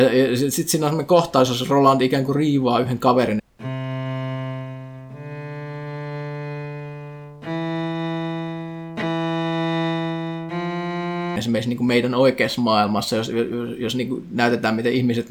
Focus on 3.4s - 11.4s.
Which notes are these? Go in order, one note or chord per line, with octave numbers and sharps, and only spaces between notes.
C3
D3
E3
E3
F3